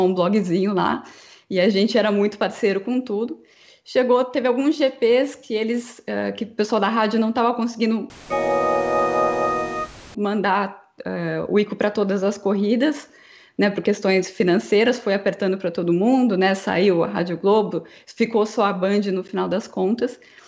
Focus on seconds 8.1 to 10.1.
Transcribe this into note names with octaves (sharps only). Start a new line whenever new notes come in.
B2 E3 A#3 C#5 D#5 G#5 D#6